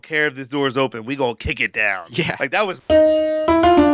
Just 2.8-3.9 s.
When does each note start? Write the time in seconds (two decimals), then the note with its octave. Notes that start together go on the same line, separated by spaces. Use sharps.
2.90 D#4
3.48 E4
3.63 F4
3.77 D4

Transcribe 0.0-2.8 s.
care if this door is open, we gonna kick it down. Yeah. Like that was